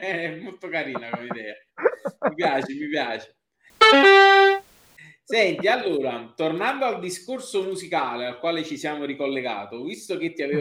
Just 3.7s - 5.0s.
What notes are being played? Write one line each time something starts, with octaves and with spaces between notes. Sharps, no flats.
A4
C#4
G4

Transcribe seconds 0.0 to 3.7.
è molto carina come idea. Mi piace, mi piace.